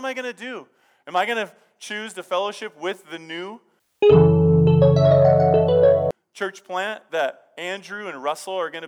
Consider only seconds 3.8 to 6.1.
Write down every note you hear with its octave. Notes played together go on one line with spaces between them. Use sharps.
G#4
F#2 C#3 E3 A4
A4
C#5
E5
C#5
D#5
F#5
F#5
A4
B4
C#5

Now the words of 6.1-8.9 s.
church plant that Andrew and Russell are going to